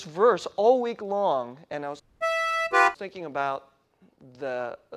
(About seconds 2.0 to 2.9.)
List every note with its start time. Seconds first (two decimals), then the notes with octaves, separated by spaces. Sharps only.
2.22 E5
2.73 F4 G4 B4